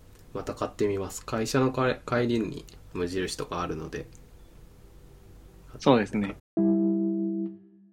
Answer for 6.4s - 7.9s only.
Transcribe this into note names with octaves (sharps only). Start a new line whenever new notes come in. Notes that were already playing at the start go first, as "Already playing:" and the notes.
G3 E4